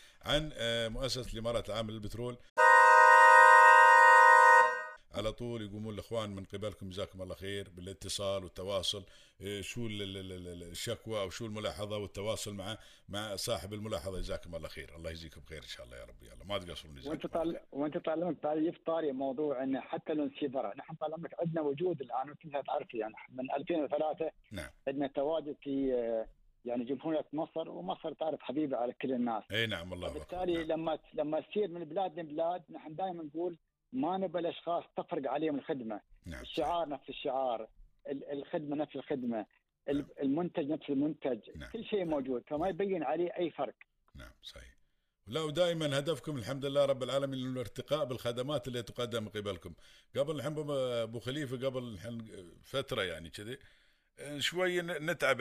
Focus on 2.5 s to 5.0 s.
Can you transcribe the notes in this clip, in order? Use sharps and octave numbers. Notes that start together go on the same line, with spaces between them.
B4 C5 D#5 A#5